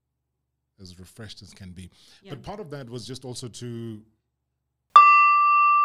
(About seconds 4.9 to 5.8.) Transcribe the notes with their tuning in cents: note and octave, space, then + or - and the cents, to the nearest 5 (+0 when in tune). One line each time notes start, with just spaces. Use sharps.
D6 +0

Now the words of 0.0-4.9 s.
as refreshed as can be. Yeah. But part of that was just also to